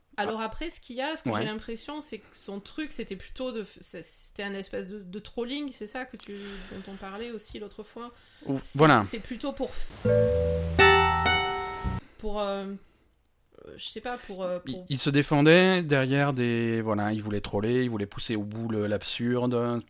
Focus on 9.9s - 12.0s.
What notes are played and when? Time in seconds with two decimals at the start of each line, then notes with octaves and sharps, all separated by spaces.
10.05 A1 A2 A3 B4 D5
10.28 E2
10.79 G4 F#5 A5 A#5 E6 A#6
11.26 F#5
11.84 B1 F#2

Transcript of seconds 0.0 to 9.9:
Alors après, ce qu'il y a, ce que j'ai l'impression, c'est que son truc, c'était plutôt de. C'était un espèce de, de trolling, c'est ça que tu, dont on parlait aussi l'autre fois? Voilà. C'est plutôt pour.